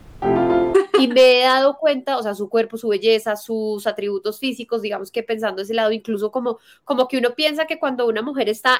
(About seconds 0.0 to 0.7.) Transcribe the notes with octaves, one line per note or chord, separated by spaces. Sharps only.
C3 F3 A3 E4 G4
F4
F4